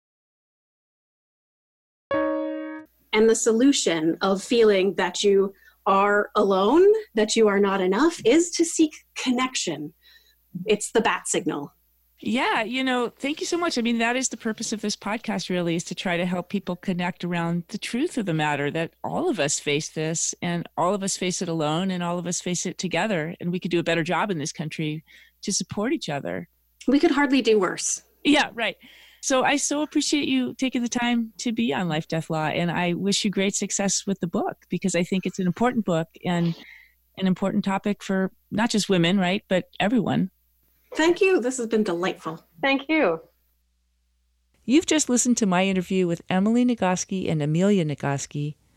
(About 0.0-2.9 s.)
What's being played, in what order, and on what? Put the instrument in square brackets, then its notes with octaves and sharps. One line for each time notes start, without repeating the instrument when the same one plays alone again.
[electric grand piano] D#4 C#5